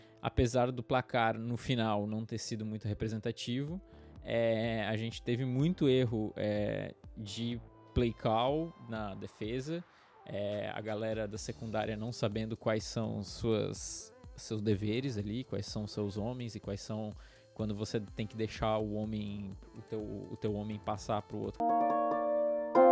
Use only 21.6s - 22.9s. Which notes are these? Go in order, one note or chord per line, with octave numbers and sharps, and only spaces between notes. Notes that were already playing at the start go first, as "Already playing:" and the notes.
Already playing: A#3 D#4
C#5
D5
C#5
D5
C4 F4 C5